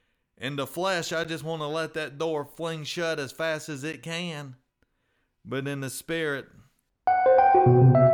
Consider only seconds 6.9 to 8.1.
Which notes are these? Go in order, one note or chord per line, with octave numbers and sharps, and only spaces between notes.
F#5
C5
G5
F#4
B2
C3
E5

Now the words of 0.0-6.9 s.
In the flesh, I just want to let that door fling shut as fast as it can. But in the spirit,